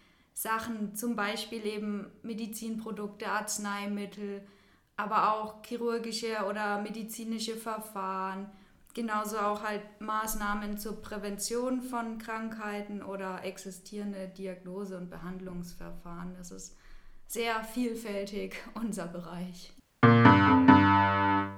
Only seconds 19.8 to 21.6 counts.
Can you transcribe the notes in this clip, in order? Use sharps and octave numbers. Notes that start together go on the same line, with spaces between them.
A#2
G2
F2
G2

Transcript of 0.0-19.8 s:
Sachen, zum Beispiel eben Medizinprodukte, Arzneimittel, aber auch chirurgische oder medizinische Verfahren, genauso auch halt Maßnahmen zur Prävention von Krankheiten oder existierende Diagnose- und Behandlungsverfahren. Das ist sehr vielfältig unser Bereich.